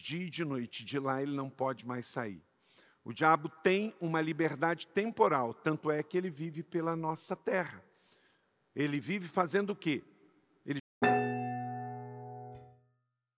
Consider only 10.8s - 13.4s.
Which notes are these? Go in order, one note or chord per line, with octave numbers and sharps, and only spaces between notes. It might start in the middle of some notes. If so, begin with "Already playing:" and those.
B2 G#4 F#5 A6 E7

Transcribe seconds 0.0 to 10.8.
dia e de noite. De lá ele não pode mais sair. O diabo tem uma liberdade temporal, tanto é que ele vive pela nossa terra. Ele vive fazendo o quê? Ele